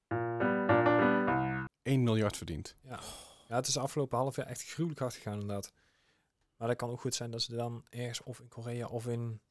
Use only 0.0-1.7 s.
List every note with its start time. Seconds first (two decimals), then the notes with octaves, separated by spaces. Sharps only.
0.11 A#2
0.40 G3 B3
0.69 A#2 D4
0.86 D4
0.99 G3 B3
1.27 C2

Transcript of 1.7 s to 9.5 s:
1 miljard verdiend. Ja. Ja, het is de afgelopen half jaar echt gruwelijk hard gegaan inderdaad. Maar dat kan ook goed zijn dat ze dan ergens of in Korea of in